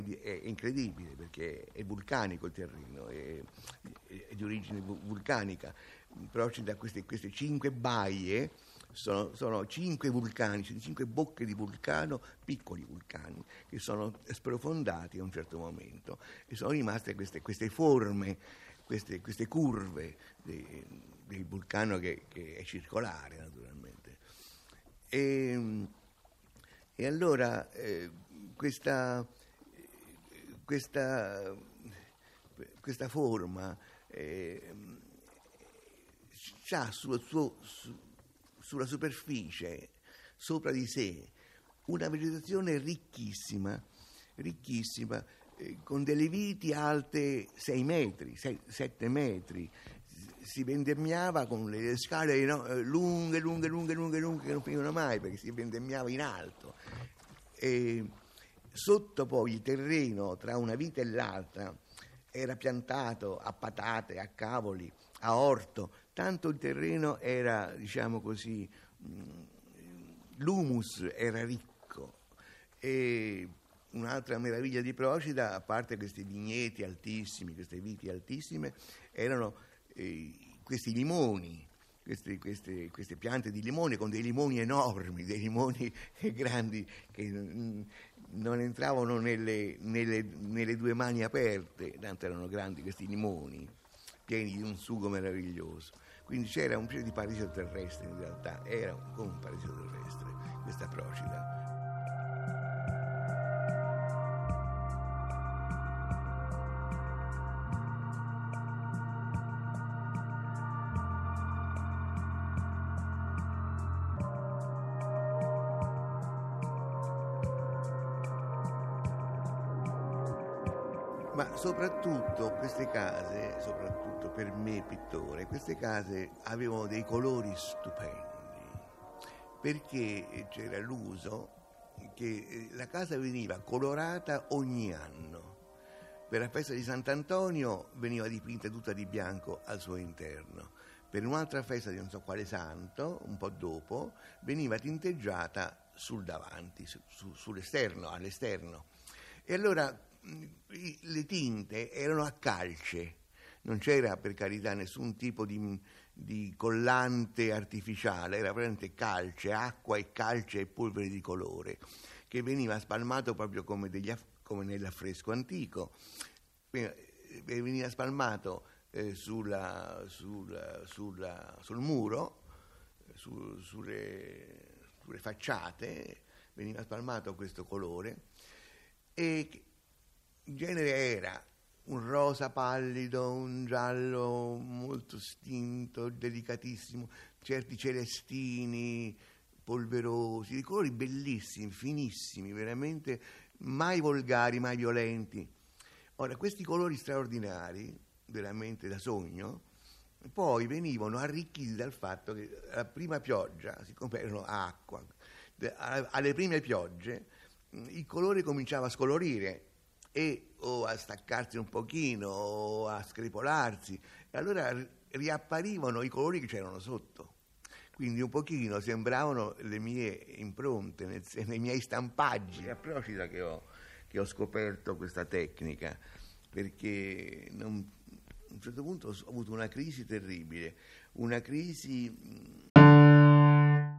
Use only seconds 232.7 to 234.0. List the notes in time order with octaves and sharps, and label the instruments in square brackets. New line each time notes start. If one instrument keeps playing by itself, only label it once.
[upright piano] D3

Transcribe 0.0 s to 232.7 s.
è, incredibile perché è vulcanico il terreno, è, è di origine vulcanica. Procida queste, queste, cinque baie, sono, sono cinque vulcani, cinque bocche di vulcano, piccoli vulcani, che sono sprofondati a un certo momento e sono rimaste queste, queste forme queste, queste curve de, del vulcano che, che, è circolare naturalmente. E, e allora eh, questa, questa, questa, forma eh, ha sul suo, su, sulla superficie, sopra di sé, una vegetazione ricchissima, ricchissima con delle viti alte 6 metri, 7 metri, si vendemmiava con le scale lunghe, lunghe, lunghe, lunghe, lunghe che non finivano mai perché si vendemmiava in alto. E sotto poi il terreno tra una vita e l'altra era piantato a patate, a cavoli, a orto, tanto il terreno era, diciamo così, mm, l'humus era ricco. E Un'altra meraviglia di Procida, a parte questi vigneti altissimi, queste viti altissime, erano eh, questi limoni, queste, queste, queste, piante di limone con dei limoni enormi, dei limoni grandi che non entravano nelle, nelle, nelle due mani aperte, tanto erano grandi questi limoni, pieni di un sugo meraviglioso. Quindi c'era un di paradiso terrestre in realtà, era come un paradiso terrestre questa Procida. Ma soprattutto queste case, soprattutto per me pittore, queste case avevano dei colori stupendi, perché c'era l'uso che eh, la casa veniva colorata ogni anno. Per la festa di Sant'Antonio veniva dipinta tutta di bianco al suo interno. Per un'altra festa di non so quale santo, un po' dopo, veniva tinteggiata sul davanti, su, su, sull'esterno, all'esterno. E allora le tinte erano a calce, non c'era per carità nessun tipo di, di collante artificiale, era veramente calce, acqua e calce e polvere di colore, che veniva spalmato proprio come, degli, come nell'affresco antico, veniva spalmato eh, sulla, sulla, sulla, sul muro, su, sulle, sulle facciate, veniva spalmato questo colore e in genere era un rosa pallido, un giallo molto stinto, delicatissimo, certi celestini polverosi, di colori bellissimi, finissimi, veramente mai volgari, mai violenti. Ora, questi colori straordinari, veramente da sogno, poi venivano arricchiti dal fatto che la prima pioggia, siccome erano acqua, alle prime piogge il colore cominciava a scolorire e o a staccarsi un pochino o a scripolarsi. E allora riapparivano i colori che c'erano sotto. Quindi un pochino sembravano le mie impronte nei miei stampaggi. È a Procida che ho, che ho scoperto questa tecnica perché non, a un certo punto ho avuto una crisi terribile una crisi